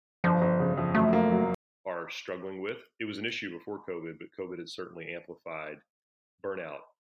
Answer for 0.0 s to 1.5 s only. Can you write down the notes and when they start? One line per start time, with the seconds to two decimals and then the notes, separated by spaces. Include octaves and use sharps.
0.24 G1 F3
0.41 G1
0.60 C#3
0.78 F2
0.95 F#2 A3
1.13 A#3
1.31 F#3